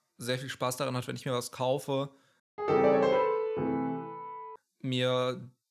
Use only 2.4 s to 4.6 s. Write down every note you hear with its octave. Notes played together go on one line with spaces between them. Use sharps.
G#4
C#3 E3 G3 C4 D#4 G4 A4
D5
C#5
C5
A4 B4
C3 E3 A3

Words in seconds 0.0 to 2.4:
sehr viel Spaß daran hat, wenn ich mir was kaufe,